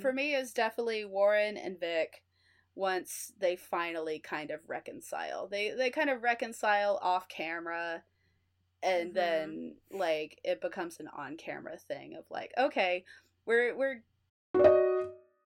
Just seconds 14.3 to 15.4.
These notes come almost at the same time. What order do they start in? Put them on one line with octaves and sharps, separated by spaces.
F#4 D5 D#5